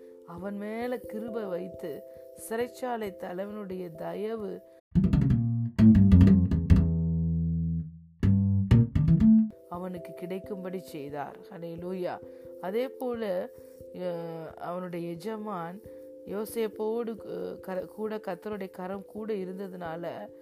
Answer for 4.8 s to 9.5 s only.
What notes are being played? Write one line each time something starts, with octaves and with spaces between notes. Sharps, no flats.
F3
E3
D3
C#3
A#2
A2
G2
F2
G2
F2
E2
F2
E2
G2
A#2
D3
E3
A3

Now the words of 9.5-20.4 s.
அவனுக்கு கிடைக்கும்படி செய்தார். ஹனே லூயா அதே போல அவனுடைய எஜமான் யோசேப்போடு கூட கத்தருடைய கரம் கூட இருந்ததுனால